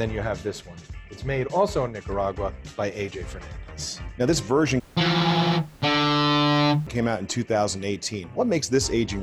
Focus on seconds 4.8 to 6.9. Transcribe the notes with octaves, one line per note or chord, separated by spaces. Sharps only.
E3 F3
D3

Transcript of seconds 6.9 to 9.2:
came out in 2018. What makes this aging